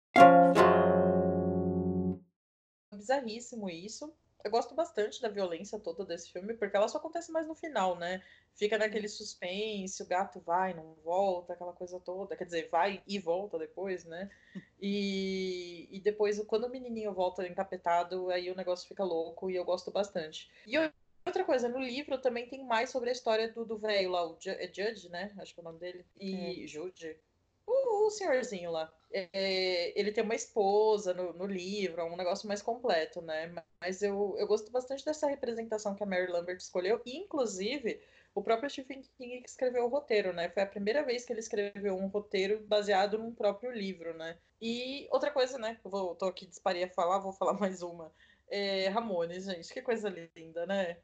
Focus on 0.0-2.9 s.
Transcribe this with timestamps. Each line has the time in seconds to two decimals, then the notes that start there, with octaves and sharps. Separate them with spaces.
0.16 F3 C#4 F5
0.55 F#2 F3 F#3 G#3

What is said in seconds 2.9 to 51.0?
bizarríssimo isso. Eu gosto bastante da violência toda desse filme, porque ela só acontece mais no final, né? Fica naquele suspense, o gato vai, não volta, aquela coisa toda. Quer dizer, vai e volta depois, né? E, e depois, quando o menininho volta encapetado, aí o negócio fica louco e eu gosto bastante. E eu Outra coisa, no livro também tem mais sobre a história do velho lá, o é Judge, né? Acho que é o nome dele. E é. Jude o, o senhorzinho lá. É, ele tem uma esposa no, no, livro, é um negócio mais completo, né? Mas eu, eu gosto bastante dessa representação que a Mary Lambert escolheu, e inclusive o próprio Stephen King que escreveu o roteiro, né? Foi a primeira vez que ele escreveu um roteiro baseado num próprio livro, né? E outra coisa, né? Vou, tô aqui disparei a falar, vou falar mais uma. É, Ramones, gente, que coisa linda, né?